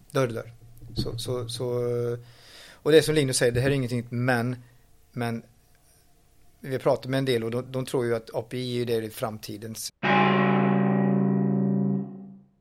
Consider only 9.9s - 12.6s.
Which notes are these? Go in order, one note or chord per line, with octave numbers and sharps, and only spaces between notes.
C#3 G3 F#4 G#5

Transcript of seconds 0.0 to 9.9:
Dörr, dörr. Så, så, så, och det som Linus säger, det här är ingenting men, men vi pratar med en del och de, de tror ju att API är det framtidens